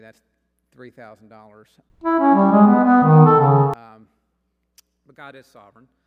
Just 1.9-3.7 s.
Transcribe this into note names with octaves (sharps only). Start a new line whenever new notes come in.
E4
C#4
G3
G#3
B3
B3
D#3
A4
C#3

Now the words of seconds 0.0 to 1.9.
That's $3,000.